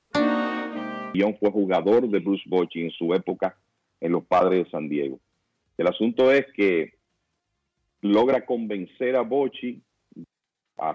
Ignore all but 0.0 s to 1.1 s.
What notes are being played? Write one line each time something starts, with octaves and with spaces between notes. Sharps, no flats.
A#3 C4 D4 D#4 F#4
C3 G#3 G4